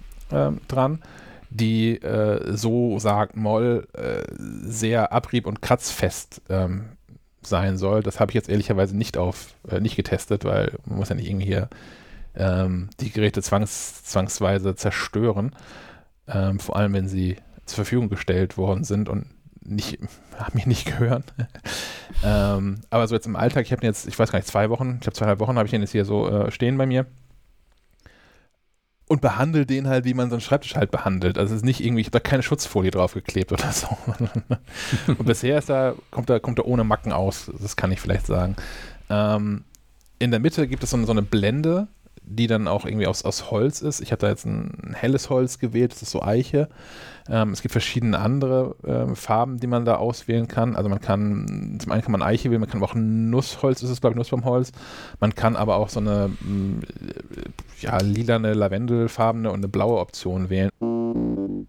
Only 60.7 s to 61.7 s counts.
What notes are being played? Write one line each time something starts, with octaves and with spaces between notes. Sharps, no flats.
A#2
A#1
G2
G1